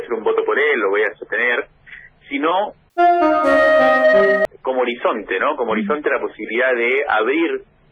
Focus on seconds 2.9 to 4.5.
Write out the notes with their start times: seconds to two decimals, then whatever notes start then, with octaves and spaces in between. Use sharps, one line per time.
2.98 F4
3.21 D#4
3.44 C#4 D#5
3.79 C4
4.14 G3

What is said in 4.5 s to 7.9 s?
como horizonte, ¿no? Como horizonte la posibilidad de abrir